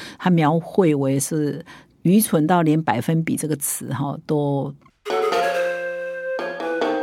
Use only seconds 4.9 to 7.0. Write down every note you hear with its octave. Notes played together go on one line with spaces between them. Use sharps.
G#4
F#3 A4
G#4
F3 A#4
C#5
C5
F3 C#5
E3 B4
D#3 C5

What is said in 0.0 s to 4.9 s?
他描绘为是愚蠢到连百分比这个词哈都。